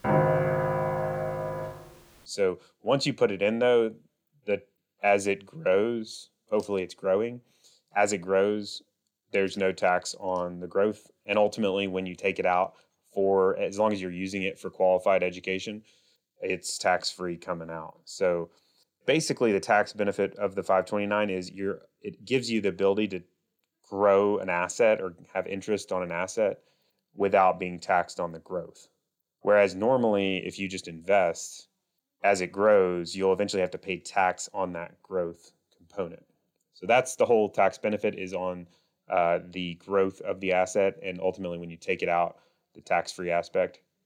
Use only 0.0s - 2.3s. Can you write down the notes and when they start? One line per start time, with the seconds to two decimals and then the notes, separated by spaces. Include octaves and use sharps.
0.04 G#1 C#2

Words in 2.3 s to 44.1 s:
So once you put it in though, that as it grows, hopefully it's growing, as it grows, there's no tax on the growth. And ultimately when you take it out for as long as you're using it for qualified education, it's tax free coming out. So basically the tax benefit of the 529 is you're it gives you the ability to grow an asset or have interest on an asset without being taxed on the growth. Whereas normally, if you just invest as it grows, you'll eventually have to pay tax on that growth component. So that's the whole tax benefit is on uh, the growth of the asset, and ultimately, when you take it out, the tax-free aspect.